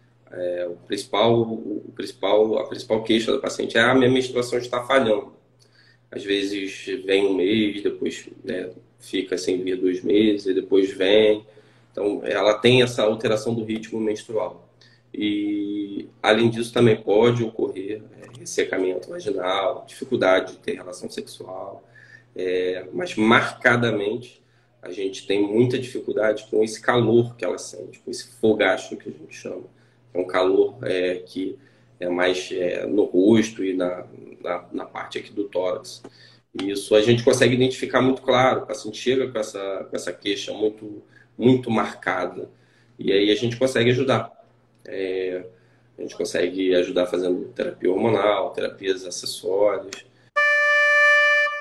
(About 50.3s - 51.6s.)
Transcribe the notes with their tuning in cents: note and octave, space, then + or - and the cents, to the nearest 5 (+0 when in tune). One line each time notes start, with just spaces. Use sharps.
D5 +0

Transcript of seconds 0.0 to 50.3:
É, o principal, o principal, a principal queixa da paciente é a minha menstruação está falhando. Às vezes vem um mês, depois né, fica sem vir dois meses, depois vem. Então, ela tem essa alteração do ritmo menstrual. E, além disso, também pode ocorrer é, ressecamento vaginal, dificuldade de ter relação sexual, é, mas marcadamente a gente tem muita dificuldade com esse calor que ela sente, com esse fogacho que a gente chama. É um calor é, que é mais é, no rosto e na, na, na, parte aqui do tórax. E isso a gente consegue identificar muito claro. O paciente chega com essa, com essa queixa muito, muito marcada. E aí a gente consegue ajudar. É, a gente consegue ajudar fazendo terapia hormonal, terapias acessórias.